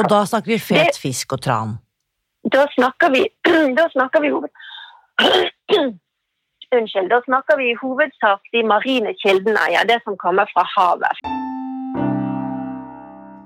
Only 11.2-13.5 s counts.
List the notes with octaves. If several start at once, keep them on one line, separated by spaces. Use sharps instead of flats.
C4 A5
C2 D4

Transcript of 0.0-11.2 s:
Og da snakker vi fet Det- fisk og tran. Da snakker vi Da snakker vi hoved... Unnskyld. Da snakker vi i hovedsak de marine kildene, ja, det som kommer fra havet.